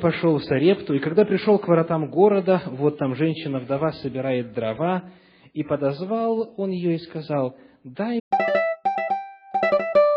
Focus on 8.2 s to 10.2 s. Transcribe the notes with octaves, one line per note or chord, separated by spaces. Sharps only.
G5
E5
D5
E5
G5
E5
G5
G5
E5
D5
E5
D5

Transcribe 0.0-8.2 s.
пошел в Сарепту, и когда пришел к воротам города, вот там женщина-вдова собирает дрова, и подозвал он ее и сказал, дай